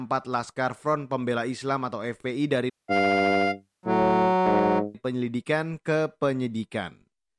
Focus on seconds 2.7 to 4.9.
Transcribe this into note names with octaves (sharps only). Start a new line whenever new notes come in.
G2 F5
A2 F#3
G#2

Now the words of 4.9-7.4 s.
penyelidikan ke penyidikan.